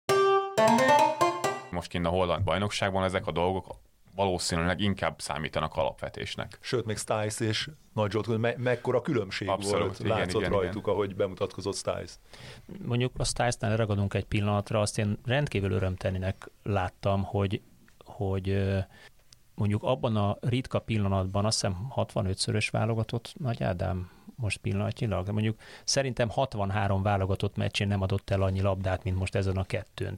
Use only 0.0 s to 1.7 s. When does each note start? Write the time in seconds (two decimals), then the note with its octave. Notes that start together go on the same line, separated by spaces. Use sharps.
0.09 G4
0.58 A3
0.68 A#3
0.78 C4
0.88 D4
0.99 D#4
1.21 F4
1.44 G4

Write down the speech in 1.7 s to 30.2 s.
most kint a holland bajnokságban ezek a dolgok valószínűleg inkább számítanak alapvetésnek. Sőt, még Stiles és Nagy Zsolt, me- mekkora különbség Abszolút, volt, igen, látszott igen, rajtuk, igen. ahogy bemutatkozott Stiles. Mondjuk a Stiles-nál ragadunk egy pillanatra, azt én rendkívül örömtelinek láttam, hogy, hogy mondjuk abban a ritka pillanatban, azt hiszem 65-szörös válogatott Nagy Ádám most pillanatnyilag, de mondjuk szerintem 63 válogatott meccsén nem adott el annyi labdát, mint most ezen a kettőn.